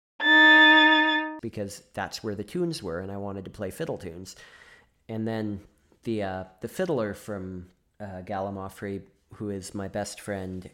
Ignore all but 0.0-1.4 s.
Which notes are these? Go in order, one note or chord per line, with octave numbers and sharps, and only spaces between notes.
D#4 A6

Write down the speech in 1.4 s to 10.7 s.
because that's where the tunes were, and I wanted to play fiddle tunes. And then the uh, the fiddler from uh, Gallimaufry, who is my best friend